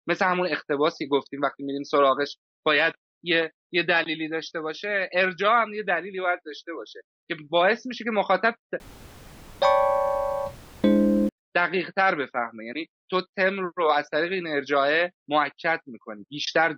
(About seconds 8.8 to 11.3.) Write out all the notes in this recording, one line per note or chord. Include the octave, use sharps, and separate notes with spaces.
C#5 D5 G5 A5 B5 C#6
G#3 D4 E4 C5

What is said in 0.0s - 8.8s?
مثل همون اقتباسی گفتیم وقتی میریم سراغش باید یه یه دلیلی داشته باشه ارجاع هم یه دلیلی باید داشته باشه که باعث میشه که مخاطب